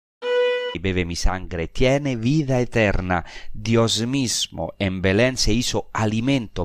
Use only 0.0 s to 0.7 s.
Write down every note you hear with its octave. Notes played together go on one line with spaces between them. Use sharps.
B4